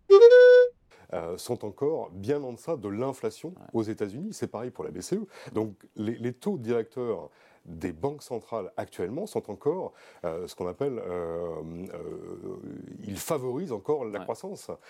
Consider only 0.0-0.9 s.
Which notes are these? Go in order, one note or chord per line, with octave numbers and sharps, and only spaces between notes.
G4
A#4
B4